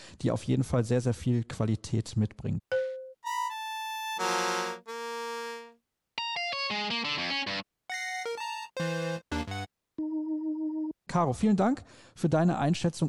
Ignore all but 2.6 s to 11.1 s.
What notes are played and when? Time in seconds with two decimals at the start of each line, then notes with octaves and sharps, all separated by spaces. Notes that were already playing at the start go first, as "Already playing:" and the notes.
2.72 C5
3.26 A#5 B5
3.50 A5
4.19 F3 F#3 A#3
4.88 A#3
6.18 A#5
6.37 F5
6.53 C#5
6.71 G#3
6.91 A#3
7.05 D3
7.18 F2
7.30 C#4
7.47 G2
7.90 F#5 A#6 C7
8.26 A#4
8.37 A5 A#5
8.77 E3 C5
9.32 D#2 A#3 D4
9.47 G2 F#5
9.98 D#4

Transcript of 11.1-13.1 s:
Caro, vielen Dank für deine Einschätzung.